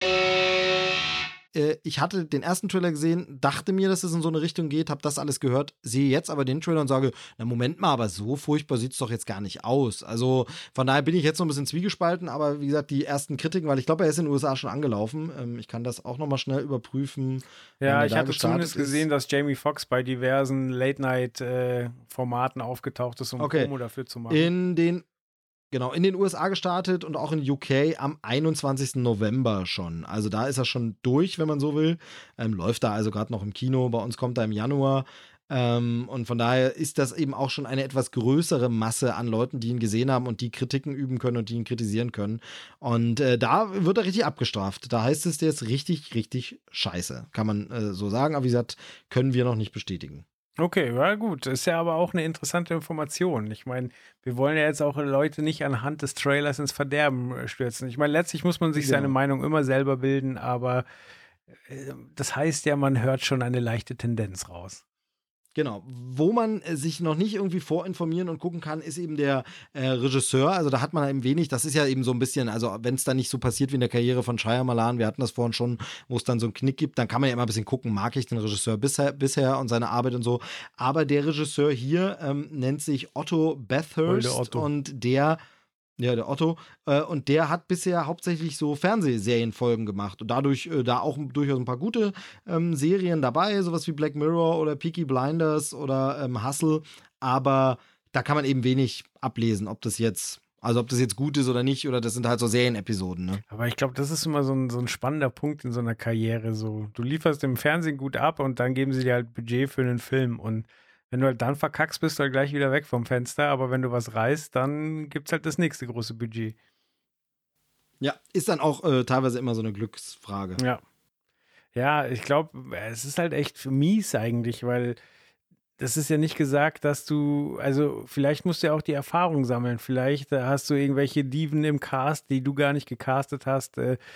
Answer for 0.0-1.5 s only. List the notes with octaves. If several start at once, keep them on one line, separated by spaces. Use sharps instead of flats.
F#3 F#4 A4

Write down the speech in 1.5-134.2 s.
Äh, ich hatte den ersten Trailer gesehen, dachte mir, dass es in so eine Richtung geht, habe das alles gehört, sehe jetzt aber den Trailer und sage, na Moment mal, aber so furchtbar sieht es doch jetzt gar nicht aus. Also von daher bin ich jetzt noch ein bisschen zwiegespalten, aber wie gesagt, die ersten Kritiken, weil ich glaube, er ist in den USA schon angelaufen. Ähm, ich kann das auch noch mal schnell überprüfen. Ja, ich hatte zumindest gesehen, dass Jamie Foxx bei diversen Late-Night-Formaten äh, aufgetaucht ist, um okay. Promo dafür zu machen. In den Genau, in den USA gestartet und auch in UK am 21. November schon. Also da ist er schon durch, wenn man so will. Ähm, läuft da also gerade noch im Kino. Bei uns kommt er im Januar. Ähm, und von daher ist das eben auch schon eine etwas größere Masse an Leuten, die ihn gesehen haben und die Kritiken üben können und die ihn kritisieren können. Und äh, da wird er richtig abgestraft. Da heißt es, ist richtig, richtig scheiße. Kann man äh, so sagen. Aber wie gesagt, können wir noch nicht bestätigen. Okay, ja gut. Ist ja aber auch eine interessante Information. Ich meine, wir wollen ja jetzt auch Leute nicht anhand des Trailers ins Verderben äh, stürzen. Ich meine, letztlich muss man sich genau. seine Meinung immer selber bilden, aber äh, das heißt ja, man hört schon eine leichte Tendenz raus. Genau. Wo man äh, sich noch nicht irgendwie vorinformieren und gucken kann, ist eben der äh, Regisseur. Also da hat man eben wenig, das ist ja eben so ein bisschen, also wenn es dann nicht so passiert wie in der Karriere von Malan, wir hatten das vorhin schon, wo es dann so einen Knick gibt, dann kann man ja immer ein bisschen gucken, mag ich den Regisseur bisher, bisher und seine Arbeit und so. Aber der Regisseur hier ähm, nennt sich Otto Bathurst Otto. und der ja, der Otto. Äh, und der hat bisher hauptsächlich so Fernsehserienfolgen gemacht und dadurch äh, da auch durchaus ein paar gute ähm, Serien dabei, sowas wie Black Mirror oder Peaky Blinders oder ähm, Hustle. Aber da kann man eben wenig ablesen, ob das jetzt also ob das jetzt gut ist oder nicht, oder das sind halt so Serienepisoden. Ne? Aber ich glaube, das ist immer so ein, so ein spannender Punkt in so einer Karriere. So, du lieferst im Fernsehen gut ab und dann geben sie dir halt Budget für einen Film. Und wenn du halt dann verkackst, bist du halt gleich wieder weg vom Fenster. Aber wenn du was reißt, dann gibt es halt das nächste große Budget. Ja, ist dann auch äh, teilweise immer so eine Glücksfrage. Ja. Ja, ich glaube, es ist halt echt mies eigentlich, weil das ist ja nicht gesagt, dass du, also vielleicht musst du ja auch die Erfahrung sammeln. Vielleicht äh, hast du irgendwelche Diven im Cast, die du gar nicht gecastet hast, äh,